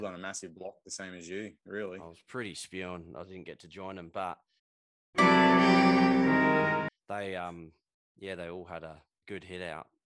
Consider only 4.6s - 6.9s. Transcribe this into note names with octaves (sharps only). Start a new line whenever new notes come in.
C2 F#3 E4 A4 B4 D5
G4 G5
D#3 G#3 A#4